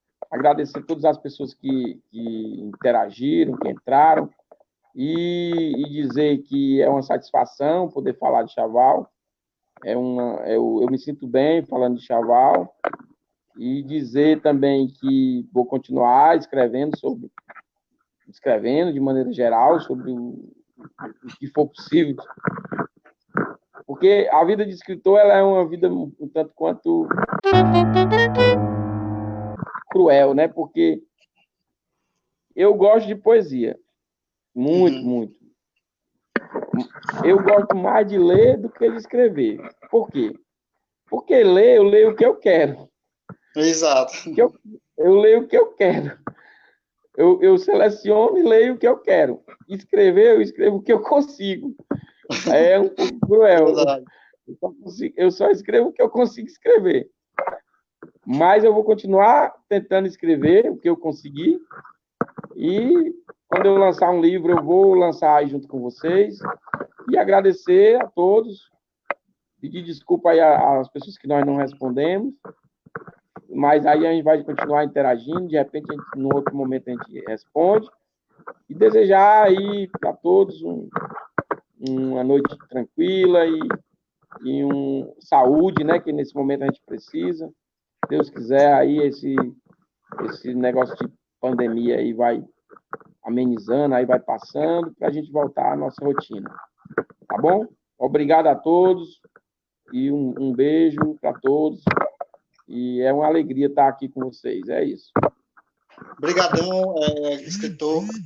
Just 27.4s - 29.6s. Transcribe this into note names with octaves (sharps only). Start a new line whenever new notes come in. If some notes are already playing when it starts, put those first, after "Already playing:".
G4
A1 A2 F#4
F4
F#4
A4
A#4
G#2 B4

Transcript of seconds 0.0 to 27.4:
agradecer a todas as pessoas que, que interagiram, que entraram, e, e, dizer que é uma satisfação poder falar de Chaval. É uma, eu, eu me sinto bem falando de Chaval e dizer também que vou continuar escrevendo sobre escrevendo de maneira geral sobre o, o que for possível porque a vida de escritor ela é uma vida um tanto quanto